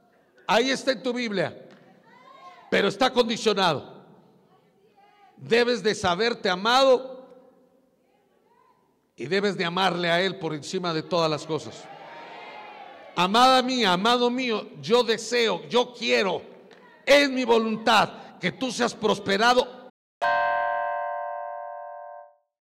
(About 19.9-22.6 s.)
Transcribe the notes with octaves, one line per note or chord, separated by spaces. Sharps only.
D5 F5 F#5 A#5 C6 G6